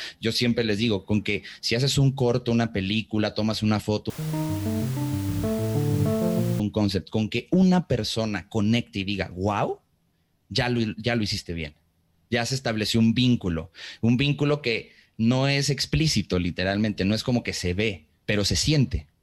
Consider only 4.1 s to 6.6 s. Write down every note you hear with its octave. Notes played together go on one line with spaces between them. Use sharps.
D#3
D#4
G2
A3
C3
D4
G2
A1
A3
A2
D3
G2
A3
F3
A#2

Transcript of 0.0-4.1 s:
Yo siempre les digo, con que si haces un corto, una película, tomas una foto,